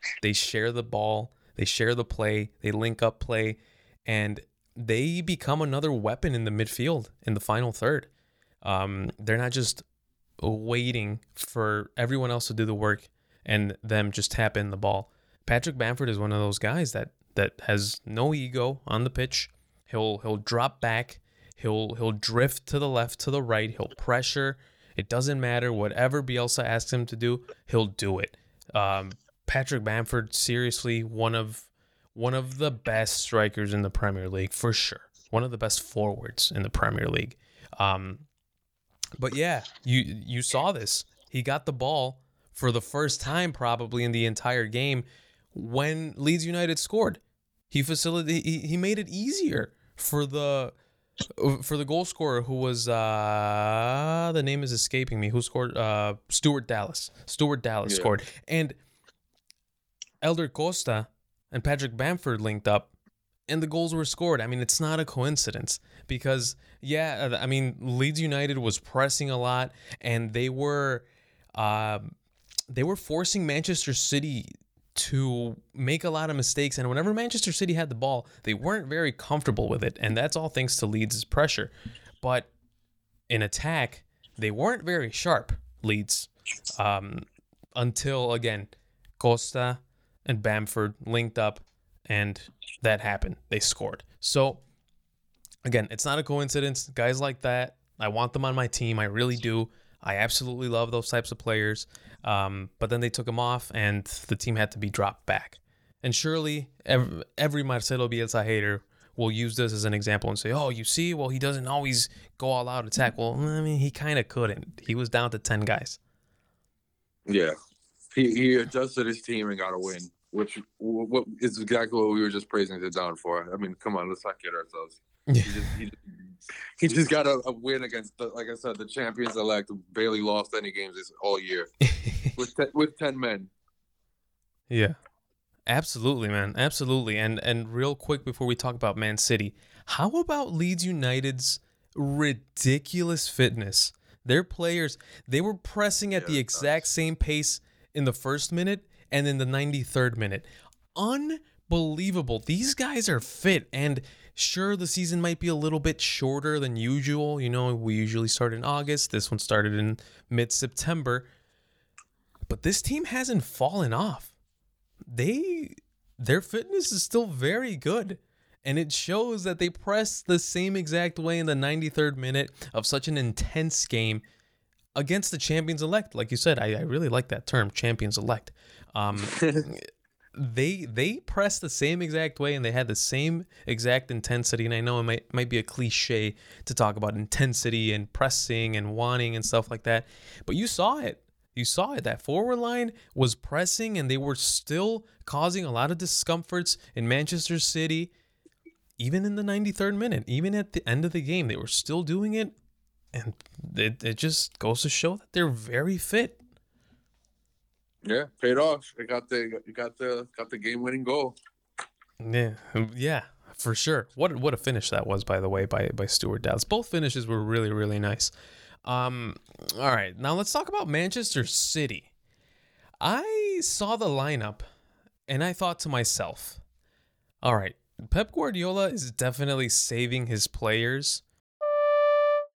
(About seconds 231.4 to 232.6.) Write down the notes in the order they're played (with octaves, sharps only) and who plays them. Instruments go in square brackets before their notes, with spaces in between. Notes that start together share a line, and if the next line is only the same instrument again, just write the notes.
[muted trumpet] D5